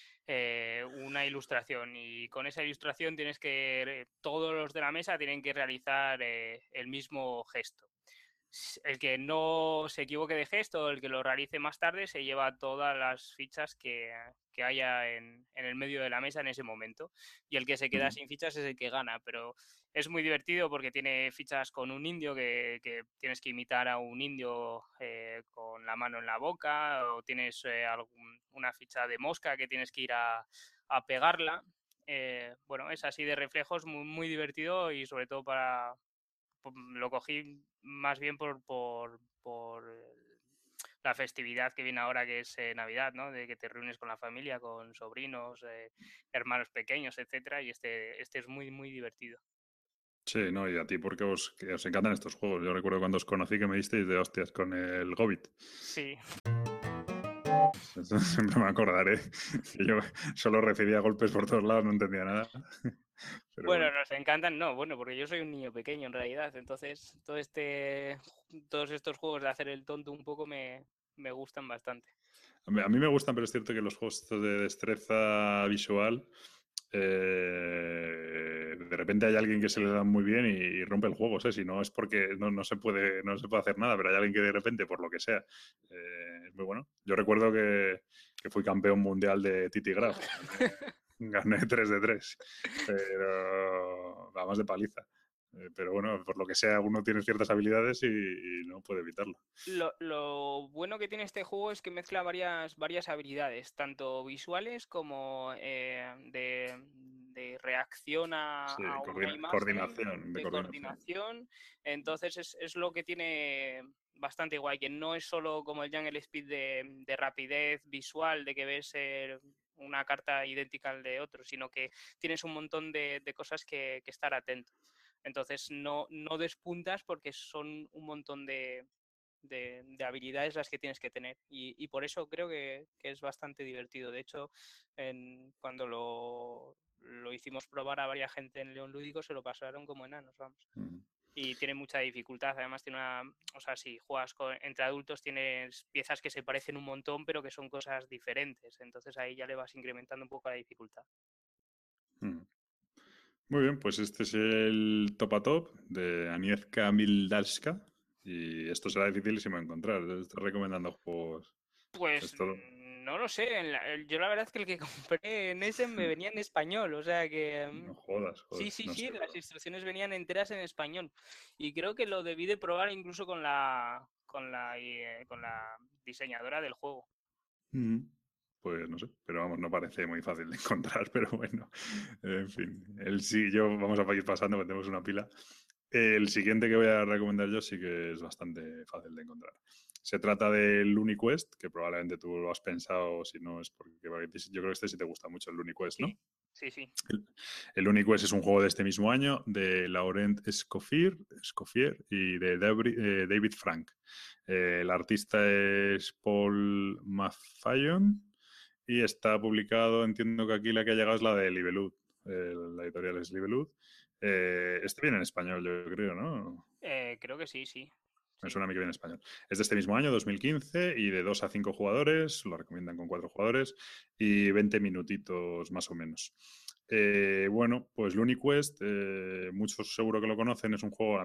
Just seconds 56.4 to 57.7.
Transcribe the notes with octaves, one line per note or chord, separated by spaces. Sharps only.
A#2
A4
E2 E3 B3
F#3 A#3
D#4
D3 D#3 C4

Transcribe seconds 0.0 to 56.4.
eh, una ilustración. Y con esa ilustración tienes que todos los de la mesa tienen que realizar eh, el mismo gesto. El que no se equivoque de gesto, el que lo realice más tarde, se lleva todas las fichas que, que haya en, en, el medio de la mesa en ese momento. Y el que se queda sin fichas es el que gana. Pero es muy divertido porque tiene fichas con un indio que, que tienes que imitar a un indio eh, con la mano en la boca, o tienes eh, algún, una ficha de mosca que tienes que ir a, a pegarla. Eh, bueno, es así de reflejos, muy, muy divertido y sobre todo para, lo cogí más bien por, por, por, la festividad que viene ahora, que es eh, Navidad, ¿no? De que te reúnes con la familia, con sobrinos, eh, hermanos pequeños, etcétera, y este, este es muy, muy divertido. Sí, no, y a ti porque os, que os encantan estos juegos. Yo recuerdo cuando os conocí que me disteis de hostias con el Hobbit. Sí.